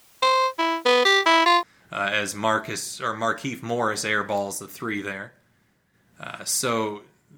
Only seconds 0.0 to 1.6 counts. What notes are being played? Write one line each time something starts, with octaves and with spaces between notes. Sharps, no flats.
C5
E4
B3
G4
E4
F4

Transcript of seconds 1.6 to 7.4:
uh, as Marcus or Markieff Morris airballs the three there. Uh, so